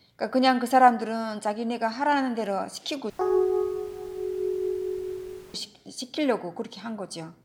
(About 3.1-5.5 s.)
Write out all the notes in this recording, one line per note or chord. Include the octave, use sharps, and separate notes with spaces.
F#4 G#4